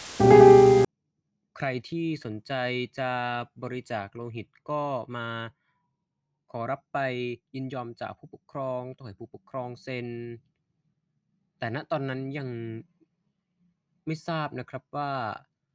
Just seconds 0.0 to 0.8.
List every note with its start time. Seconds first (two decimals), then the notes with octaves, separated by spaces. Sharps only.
0.20 C#2 B2 G3 G4
0.30 G#4
0.40 G4